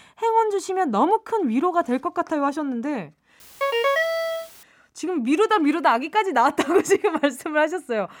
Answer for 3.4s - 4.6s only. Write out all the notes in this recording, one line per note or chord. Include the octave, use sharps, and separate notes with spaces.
C#5
A#4
C#5
E5